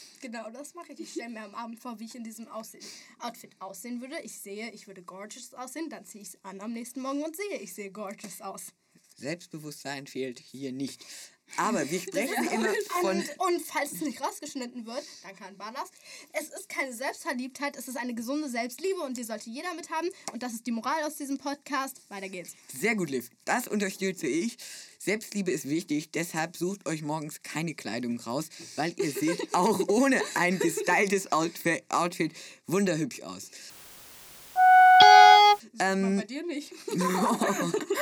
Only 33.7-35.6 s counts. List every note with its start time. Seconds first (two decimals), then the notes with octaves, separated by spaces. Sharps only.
34.58 F#5
35.02 G#4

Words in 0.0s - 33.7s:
Genau das mache ich. Ich stelle mir am Abend vor, wie ich in diesem Aussehen, Outfit aussehen würde. Ich sehe, ich würde gorgeous aussehen, dann ziehe ich es an am nächsten Morgen und sehe, ich sehe gorgeous aus. Selbstbewusstsein fehlt hier nicht. Aber wir sprechen immer von... Und, falls es nicht rausgeschnitten wird, dann kann Banas. Es ist keine Selbstverliebtheit, es ist eine gesunde Selbstliebe und die sollte jeder mithaben. Und das ist die Moral aus diesem Podcast. Weiter geht's. Sehr gut, Liv. Das unterstütze ich. Selbstliebe ist wichtig, deshalb sucht euch morgens keine Kleidung raus, weil ihr seht auch ohne ein gestyltes Outfit, Outfit wunderhübsch aus.